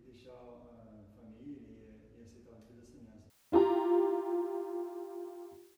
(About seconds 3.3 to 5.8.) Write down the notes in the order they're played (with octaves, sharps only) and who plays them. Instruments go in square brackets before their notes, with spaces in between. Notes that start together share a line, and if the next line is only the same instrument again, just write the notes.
[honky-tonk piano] E4 F4 G4 A#5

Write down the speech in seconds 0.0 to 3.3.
deixar a família e, e aceitar a vida sannyasa.